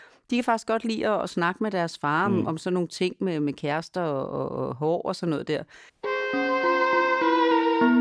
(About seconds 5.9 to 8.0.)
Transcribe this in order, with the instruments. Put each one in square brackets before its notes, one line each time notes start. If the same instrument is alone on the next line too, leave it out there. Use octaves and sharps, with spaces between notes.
[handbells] G#4 [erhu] C5
[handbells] C#4
F4
F4
[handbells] E4 [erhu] B4
[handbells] E4 [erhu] A#4
[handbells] B3